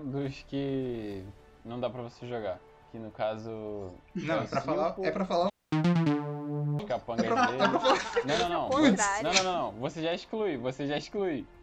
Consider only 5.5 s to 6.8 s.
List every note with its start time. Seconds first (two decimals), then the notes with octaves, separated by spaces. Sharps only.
5.72 D#3
5.84 F3
5.95 E3
6.06 D3